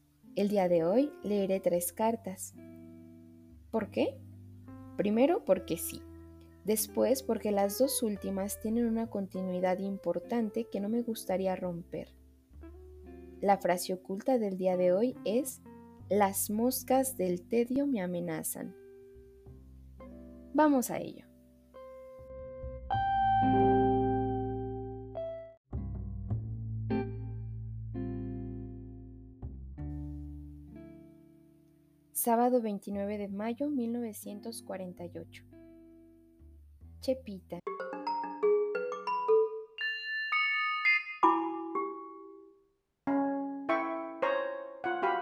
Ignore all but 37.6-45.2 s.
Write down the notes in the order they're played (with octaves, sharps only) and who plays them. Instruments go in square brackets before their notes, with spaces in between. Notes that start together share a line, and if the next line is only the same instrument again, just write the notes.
[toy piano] G4
C5
D4
A#5
D4
G#4
B4
D6
B5
A4
[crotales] A6 F7
D#6 C#7
C7 D#7
[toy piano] E4 F#4 G#5 B5 D6
G4
[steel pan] C#4
E4 E5 G5 C#6
C5 C#5 A#5
F4 F#5
F#4 G4 F5 B5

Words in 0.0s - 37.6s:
El día de hoy leeré tres cartas ¿Por qué? Primero porque sí. Después porque las dos últimas tienen una continuidad importante que no me gustaría romper. La frase oculta del día de hoy es Las moscas del tedio me amenazan. Vamos a ello. Sábado 29 de mayo 1948. Chepita,